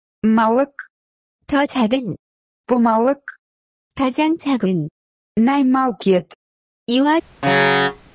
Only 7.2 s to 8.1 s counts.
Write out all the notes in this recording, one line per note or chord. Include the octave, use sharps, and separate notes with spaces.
C#3 F#3